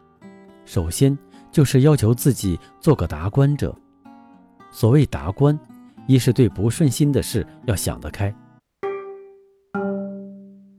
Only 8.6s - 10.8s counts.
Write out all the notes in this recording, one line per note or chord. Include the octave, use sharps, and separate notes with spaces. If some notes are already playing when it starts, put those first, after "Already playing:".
G4
G3